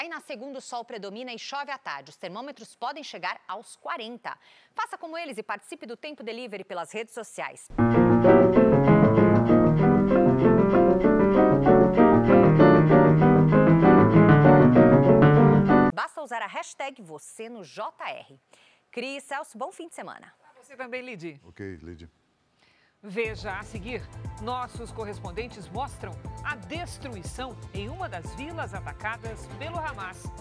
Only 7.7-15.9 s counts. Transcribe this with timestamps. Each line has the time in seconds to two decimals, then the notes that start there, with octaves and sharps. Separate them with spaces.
7.78 A#2
7.94 F3 A#3
8.10 A#2
8.24 F#3 B3 E4 G4
8.40 F#3
8.56 A3 C4
8.72 C#3
8.87 E3 G#3
9.03 A2
9.17 F3 G#3
9.33 A#2
9.49 F3 A#3 D#4
9.64 D#3
9.79 G3 B3
9.95 G3
10.11 C4 F4
10.26 C3
10.42 F3 A3
10.58 G3
10.73 C4 F4
10.88 F#3
11.04 A3 D4
11.19 G3
11.35 C4 D#4 F#4
11.51 C#3
11.66 F#3 A3 D4 F#4
11.81 F#3
11.97 A#3 D#4 G4
12.12 A#2
12.28 G3 C4 F4
12.43 D#3
12.59 F#3 A3 D4 F4
12.74 D#3
12.89 F#3 A#3 D4 G4
13.05 D#3
13.21 G3 B3
13.36 D#3
13.52 G#3 C4
13.67 E3
13.82 G3 B3 D4 F#4
13.98 A2
14.14 E3 G#3
14.29 D3
14.44 F#3 A#3 D4 F#4
14.60 B2
14.75 F#3 A#3 D#4
14.92 C#3
15.06 F#3 A3
15.22 D3
15.37 G3 A#3
15.53 G3
15.69 B3 D4 F#4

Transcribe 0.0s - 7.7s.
Aí na segunda o sol predomina e chove à tarde. Os termômetros podem chegar aos 40. Faça como eles e participe do Tempo Delivery pelas redes sociais.